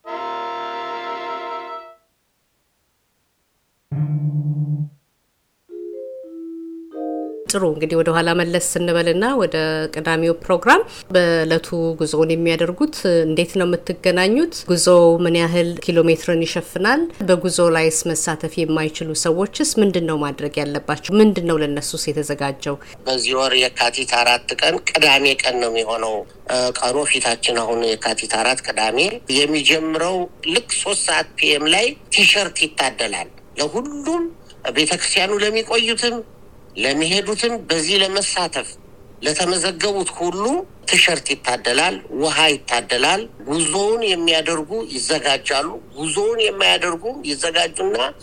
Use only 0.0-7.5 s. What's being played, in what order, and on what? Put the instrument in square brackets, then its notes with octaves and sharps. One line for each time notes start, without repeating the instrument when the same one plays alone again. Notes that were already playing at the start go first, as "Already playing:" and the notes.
[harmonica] F4 A#4 E5
[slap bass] D3 D#3 F3
[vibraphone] F4 G#4
C5
E4
D#4 G4 A#4 C5 D#5 F5
A4